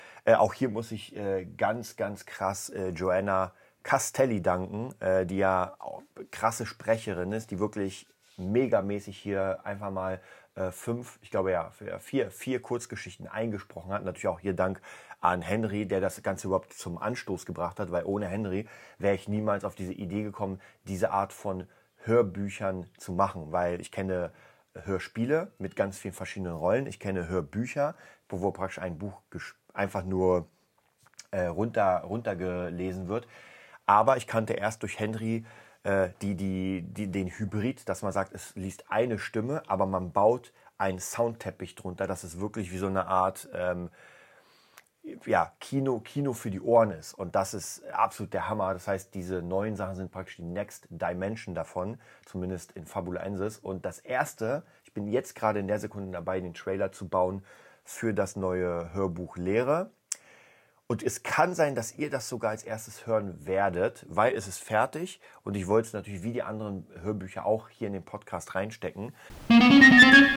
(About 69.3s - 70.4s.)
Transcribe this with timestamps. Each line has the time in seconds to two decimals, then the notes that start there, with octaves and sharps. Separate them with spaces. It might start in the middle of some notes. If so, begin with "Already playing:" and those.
69.50 A#3
69.61 B3
69.71 C#4
69.81 C4 A#6
69.92 B3
69.98 A6
70.02 C4
70.12 C#4 G#6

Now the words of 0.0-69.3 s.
äh, auch hier muss ich äh, ganz, ganz krass äh, Joanna Castelli danken, äh, die ja krasse Sprecherin ist, die wirklich megamäßig hier einfach mal äh, fünf, ich glaube ja, vier, vier Kurzgeschichten eingesprochen hat. Natürlich auch hier Dank an Henry, der das Ganze überhaupt zum Anstoß gebracht hat, weil ohne Henry wäre ich niemals auf diese Idee gekommen, diese Art von Hörbüchern zu machen, weil ich kenne Hörspiele mit ganz vielen verschiedenen Rollen. Ich kenne Hörbücher, wo, praktisch ein Buch einfach nur äh, runter, runtergelesen wird. Aber ich kannte erst durch Henry äh, die, die, die, den Hybrid, dass man sagt, es liest eine Stimme, aber man baut einen Soundteppich drunter, dass es wirklich wie so eine Art ähm, ja, Kino, Kino für die Ohren ist. Und das ist absolut der Hammer. Das heißt, diese neuen Sachen sind praktisch die Next Dimension davon, zumindest in Fabulensis. Und das erste, ich bin jetzt gerade in der Sekunde dabei, den Trailer zu bauen für das neue Hörbuch Lehre. Und es kann sein, dass ihr das sogar als erstes hören werdet, weil es ist fertig und ich wollte es natürlich wie die anderen Hörbücher auch hier in den Podcast reinstecken.